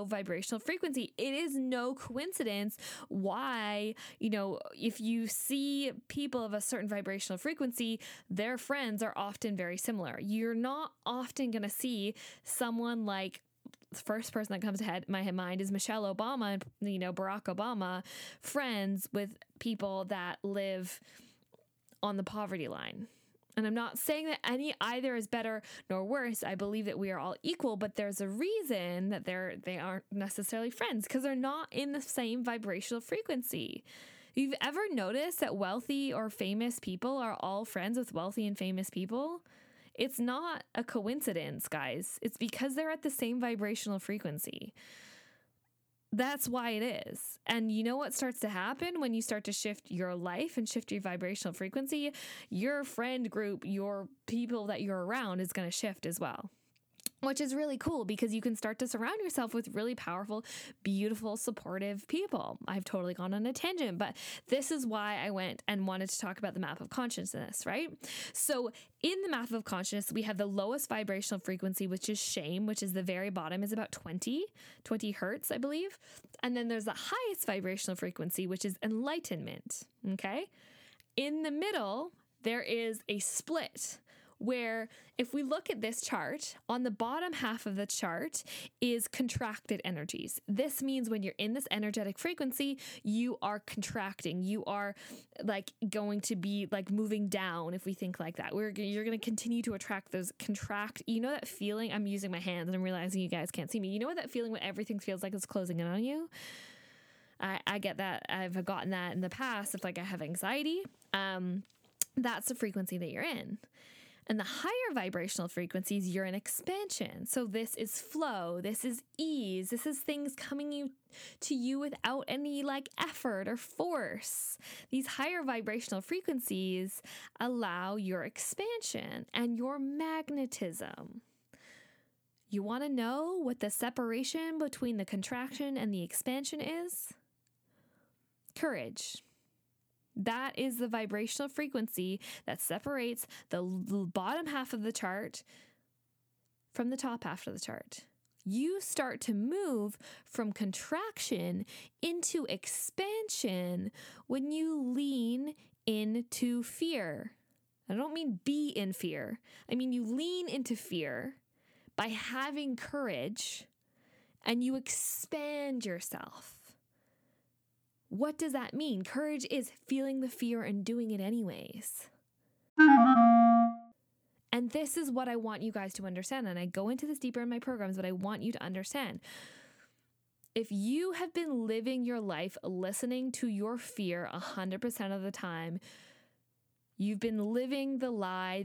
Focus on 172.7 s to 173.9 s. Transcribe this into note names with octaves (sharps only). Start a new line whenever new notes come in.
D#4
C#4
A#3
C4
A#3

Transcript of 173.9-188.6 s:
And this is what I want you guys to understand. And I go into this deeper in my programs, but I want you to understand. If you have been living your life listening to your fear 100% of the time, you've been living the lie